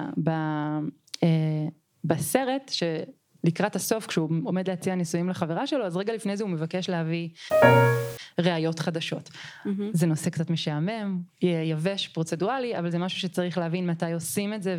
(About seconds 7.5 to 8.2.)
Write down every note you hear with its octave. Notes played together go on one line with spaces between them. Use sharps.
D#5
B2 A#4 C#5